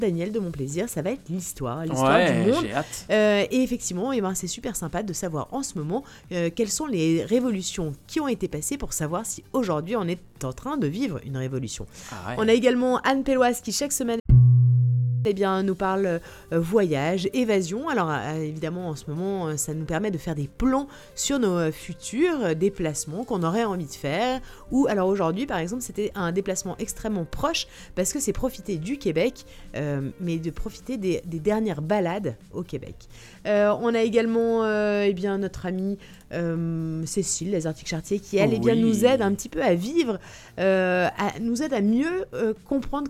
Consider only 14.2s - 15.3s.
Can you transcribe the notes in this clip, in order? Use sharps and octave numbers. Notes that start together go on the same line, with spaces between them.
B2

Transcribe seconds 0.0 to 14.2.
Daniel de Mon Plaisir, ça va être l'histoire, l'histoire Ouais, du monde. hâte. Euh, et effectivement, eh ben, c'est super sympa de savoir en ce moment euh, quelles sont les révolutions qui ont été passées pour savoir si aujourd'hui on est en train de vivre une révolution. Ah ouais. On a également Anne Pelloise qui chaque semaine